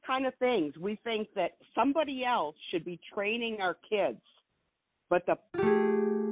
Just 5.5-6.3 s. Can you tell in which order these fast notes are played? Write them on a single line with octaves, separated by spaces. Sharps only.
F4 G4 A3 G#4